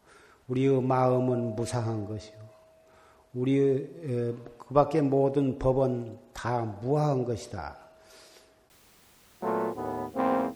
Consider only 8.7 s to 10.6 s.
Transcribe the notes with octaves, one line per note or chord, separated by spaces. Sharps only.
A#2 F#3 A3 B3 F4 A4
D#2 A2 B3
E2 G#2 A#3 C4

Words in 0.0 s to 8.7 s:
우리의 마음은 무상한 것이요. 우리 그 밖에 모든 법은 다 무화한 것이다.